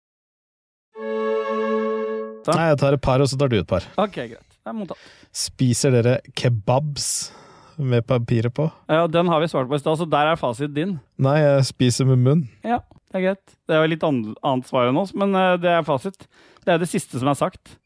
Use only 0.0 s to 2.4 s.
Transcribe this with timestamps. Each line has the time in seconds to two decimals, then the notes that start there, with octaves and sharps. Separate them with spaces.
0.97 A3 A4 C#5